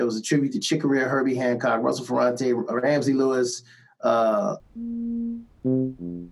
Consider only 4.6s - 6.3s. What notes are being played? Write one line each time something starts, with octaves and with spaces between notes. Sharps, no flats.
A#3
C3
F2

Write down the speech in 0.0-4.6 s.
it was a tribute to Chick Corea, Herbie Hancock, Russell Ferrante, Ramsey Lewis, uh,